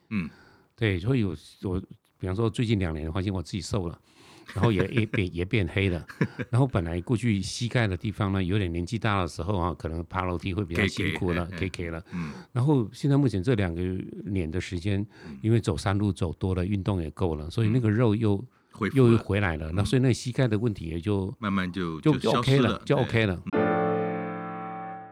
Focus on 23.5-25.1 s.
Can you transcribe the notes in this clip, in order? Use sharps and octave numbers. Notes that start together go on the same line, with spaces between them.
A2 F3 A3 D4 F4